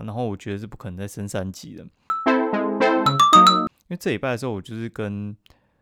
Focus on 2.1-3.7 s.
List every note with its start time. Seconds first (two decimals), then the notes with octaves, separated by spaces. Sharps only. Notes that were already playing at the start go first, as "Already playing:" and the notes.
Already playing: E6
2.26 C4 E4 A4 C5
2.53 G#3
2.80 C4 E4 A4 C5
3.06 C#3 E6
3.20 D6
3.33 F#3 A#3 D#4 D#6
3.47 E6